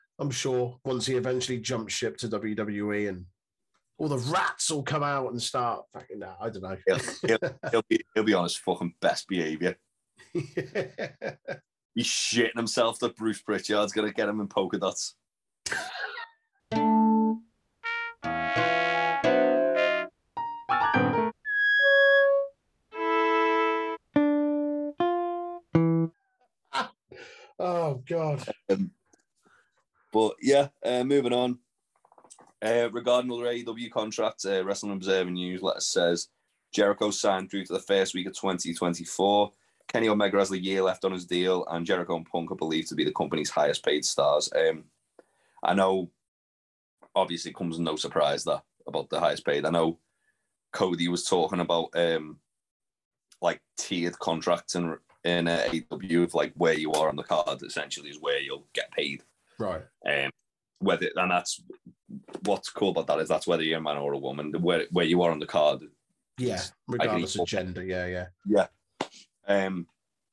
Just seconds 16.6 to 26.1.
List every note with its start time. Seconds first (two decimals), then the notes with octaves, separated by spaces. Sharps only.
16.72 A3 D4
17.85 A#4
18.24 E2 C#4 F5
18.56 E3 F4
18.93 G#5
19.24 F#3 B3 D4 E4 C5
19.76 F4 D#5
20.37 A#5
20.69 G5 G#5 C#6 E6 F6 A6
20.80 A5 A#5 D6 F#6 G#6
20.94 D#1 G2 B3 C4 G6 D7
21.13 A3 A#4
21.48 G#6
21.82 C#5
22.96 E4 A4
24.16 D4
25.00 F4
25.75 E3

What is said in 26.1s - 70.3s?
oh God. Um, but yeah, uh, moving on. Uh, regarding other AEW contracts, uh, Wrestling Observer newsletter says Jericho signed through to the first week of 2024. Kenny Omega has a year left on his deal, and Jericho and Punk are believed to be the company's highest paid stars. Um, I know, obviously, it comes no surprise that about the highest paid. I know Cody was talking about um, like tiered contracts in in uh, AW of like where you are on the card essentially is where you'll get paid. Right. Um, whether and that's what's cool about that is that's whether you're a man or a woman. Where where you are on the card Yeah. Regardless of gender. Yeah. Yeah. Yeah. Um,